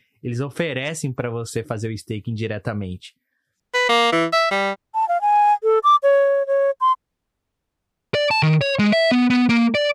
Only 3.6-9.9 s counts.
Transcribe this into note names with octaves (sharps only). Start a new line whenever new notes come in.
B4
A#3
E3
E5
G3
A5
F5
G#5
A4
D6
C#5
C#5
C6
D5
A5
D#3
C#5
G#3
E5
B3
B3
A#3
D5